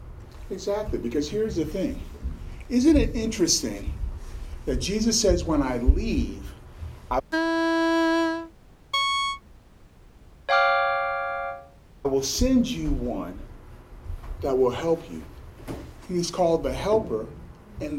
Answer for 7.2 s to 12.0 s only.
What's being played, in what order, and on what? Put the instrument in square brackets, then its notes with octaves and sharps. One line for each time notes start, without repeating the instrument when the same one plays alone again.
[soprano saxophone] E4
C#6
[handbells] C#5 F5 G5 D6 F6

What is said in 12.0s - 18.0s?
will send you one that will help you? He's called the helper and